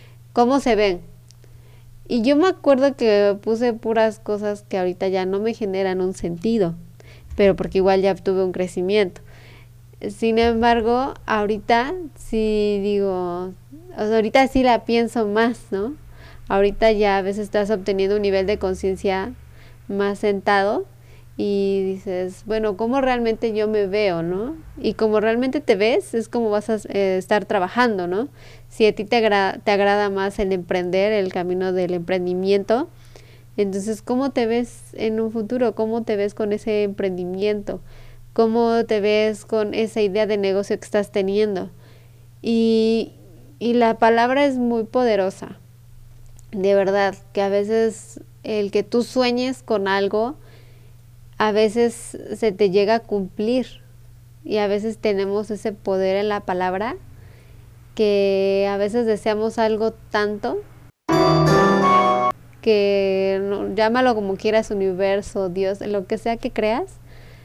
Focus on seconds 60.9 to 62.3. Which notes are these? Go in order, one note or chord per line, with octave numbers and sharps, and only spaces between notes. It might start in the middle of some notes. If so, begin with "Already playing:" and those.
D#2 E4 F#4 D6
F3 G3 C#4 B4 D5
B2 C#6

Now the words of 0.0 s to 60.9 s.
¿Cómo se ven? Y yo me acuerdo que puse puras cosas que ahorita ya no me generan un sentido, pero porque igual ya tuve un crecimiento. Sin embargo, ahorita sí digo, ahorita sí la pienso más, ¿no? Ahorita ya a veces estás obteniendo un nivel de conciencia más sentado y dices, bueno, ¿cómo realmente yo me veo, no? Y como realmente te ves, es como vas a eh, estar trabajando, ¿no? Si a ti te, te agrada más el emprender, el camino del emprendimiento, entonces, ¿cómo te ves en un futuro? ¿Cómo te ves con ese emprendimiento? ¿Cómo te ves con esa idea de negocio que estás teniendo? Y, y la palabra es muy poderosa, de verdad, que a veces el que tú sueñes con algo, a veces se te llega a cumplir y a veces tenemos ese poder en la palabra que a veces deseamos algo tanto